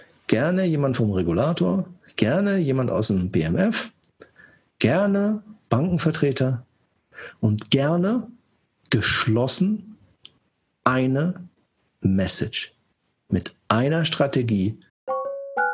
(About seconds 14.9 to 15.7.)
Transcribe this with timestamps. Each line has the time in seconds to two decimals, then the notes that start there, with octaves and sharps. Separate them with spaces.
15.08 C5 G5 C#6
15.25 C#5
15.57 B4 G5 G#5 F6 F#6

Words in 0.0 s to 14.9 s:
gerne jemand vom Regulator, gerne jemand aus dem BMF, gerne Bankenvertreter und gerne geschlossen eine Message mit einer Strategie,